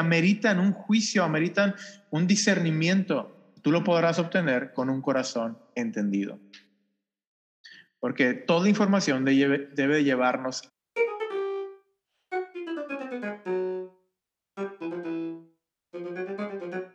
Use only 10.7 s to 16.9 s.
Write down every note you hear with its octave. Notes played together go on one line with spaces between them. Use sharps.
A#4
G#4
A4
G4
F#4
F4
E4
D4
C#4
C4
B3
G#3
F#3
G3
E3
F3
E3
F3
F3
F#3
G3
G#3
G3
F3
F#3